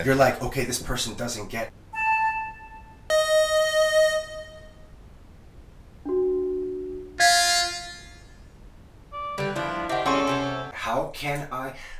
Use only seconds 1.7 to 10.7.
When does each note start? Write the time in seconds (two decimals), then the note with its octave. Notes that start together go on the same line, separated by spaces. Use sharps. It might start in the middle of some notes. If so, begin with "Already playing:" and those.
1.94 A5
3.10 D#5
6.06 D4 F#4
7.20 F4 F5 G#6 B6
9.13 D5
9.38 D3 G3 B4 G5
9.56 F3 B3 D4 E4
9.89 D#3 C4 G4 E5 F#5
10.06 G3 C4 C#4 G#4 A4 F#5 C6 C#6
10.27 C3 C5 C#5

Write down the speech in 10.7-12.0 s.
How can I?